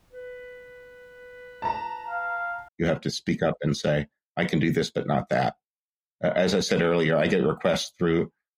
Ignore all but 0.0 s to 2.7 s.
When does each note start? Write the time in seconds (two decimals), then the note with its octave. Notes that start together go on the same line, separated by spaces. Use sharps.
0.13 B4
1.62 A5 A#5
2.08 F5